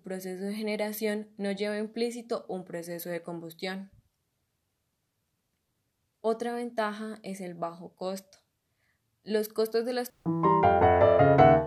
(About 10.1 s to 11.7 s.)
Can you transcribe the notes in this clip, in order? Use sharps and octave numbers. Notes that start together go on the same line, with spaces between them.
E3
G3 A#5 C6
F2 F5 G5
F2 E5 F#5
F2 D5 E5
C#3 D#5 F5
D#2 E5 F#5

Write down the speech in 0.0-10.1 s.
proceso de generación no lleva implícito un proceso de combustión. Otra ventaja es el bajo costo. Los costos de las